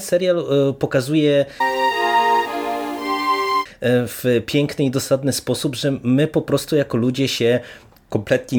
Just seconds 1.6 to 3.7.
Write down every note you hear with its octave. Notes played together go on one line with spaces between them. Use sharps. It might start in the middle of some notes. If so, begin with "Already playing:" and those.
Already playing: C4 G4 A#5
A#3 F4 G#4
A#3 D4 F4 G#4
D4 G4 C6